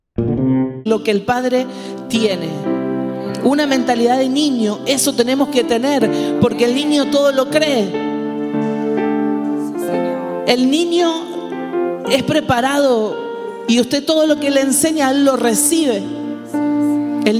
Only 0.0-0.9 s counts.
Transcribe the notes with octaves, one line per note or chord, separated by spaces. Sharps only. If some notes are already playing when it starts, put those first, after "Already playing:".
A#2
D3
C3